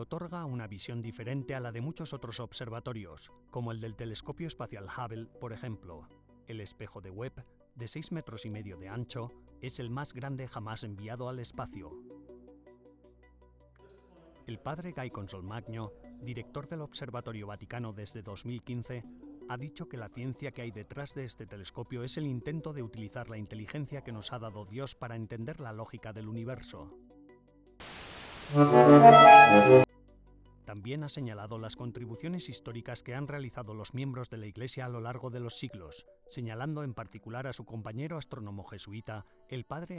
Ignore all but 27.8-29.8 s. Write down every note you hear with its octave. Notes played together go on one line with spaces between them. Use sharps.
D3
B2
D3
A#3
E5
G#5
G#2
C3